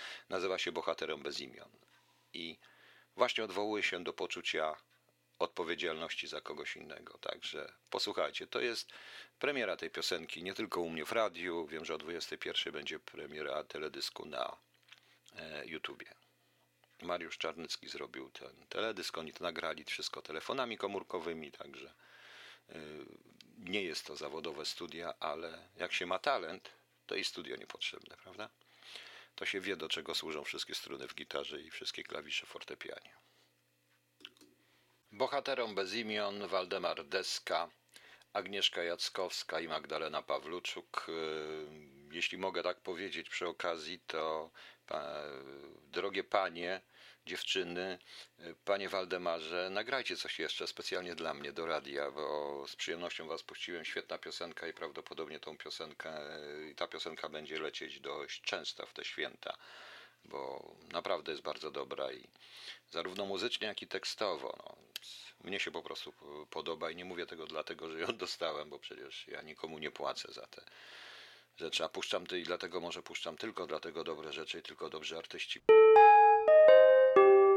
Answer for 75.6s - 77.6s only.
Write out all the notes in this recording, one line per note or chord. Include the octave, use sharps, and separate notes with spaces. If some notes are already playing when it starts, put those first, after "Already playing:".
A4
G#5
D#5
C5
G4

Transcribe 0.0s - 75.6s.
Nazywa się Bohaterem bez imion. I właśnie odwołuje się do poczucia odpowiedzialności za kogoś innego. Także posłuchajcie, to jest premiera tej piosenki nie tylko u mnie w radiu. Wiem, że o 21 będzie premiera teledysku na e, YouTubie. Mariusz Czarnycki zrobił ten teledysk, oni to nagrali wszystko telefonami komórkowymi, także y, nie jest to zawodowe studia, ale jak się ma talent, to i studio niepotrzebne, prawda? To się wie, do czego służą wszystkie struny w gitarze i wszystkie klawisze fortepianie. Bohaterom bez imion Waldemar Deska, Agnieszka Jackowska i Magdalena Pawluczuk. Y, jeśli mogę tak powiedzieć przy okazji, to drogie panie, dziewczyny, panie Waldemarze, nagrajcie coś jeszcze specjalnie dla mnie do radia, bo z przyjemnością was puściłem. Świetna piosenka i prawdopodobnie tą piosenkę, ta piosenka będzie lecieć dość często w te święta. bo naprawdę jest bardzo dobra i zarówno muzycznie, jak i tekstowo. No, mnie się po prostu podoba i nie mówię tego dlatego, że ją dostałem, bo przecież ja nikomu nie płacę za te rzeczy, a puszczam i dlatego może puszczam tylko dlatego dobre rzeczy i tylko dobrzy artyści